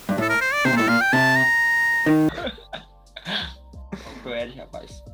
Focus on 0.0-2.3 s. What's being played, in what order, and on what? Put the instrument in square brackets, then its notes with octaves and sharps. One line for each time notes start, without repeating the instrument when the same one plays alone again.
[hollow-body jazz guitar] G2
[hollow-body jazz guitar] A2 [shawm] A4
[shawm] A#4
C5
D5
[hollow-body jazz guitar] C3 [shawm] C5
[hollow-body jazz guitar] A#2
[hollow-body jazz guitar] A2 [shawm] A4
[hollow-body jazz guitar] A#2 [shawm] F5
[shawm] G5
[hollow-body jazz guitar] C3 [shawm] A5
[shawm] A#5
[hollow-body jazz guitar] D#3